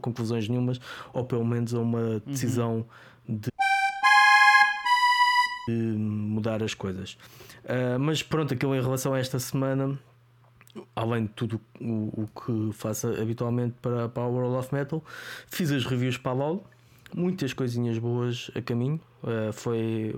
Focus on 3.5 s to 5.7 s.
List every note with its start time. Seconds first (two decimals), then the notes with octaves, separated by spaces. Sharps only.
3.60 G5
4.04 G#5 C6
4.85 B5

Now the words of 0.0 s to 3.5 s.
a conclusões nenhumas, ou pelo menos a uma uhum. decisão. Uhum de